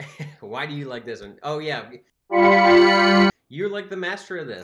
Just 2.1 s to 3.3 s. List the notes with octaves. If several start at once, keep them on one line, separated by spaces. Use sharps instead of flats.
G3 F4 B5 C#7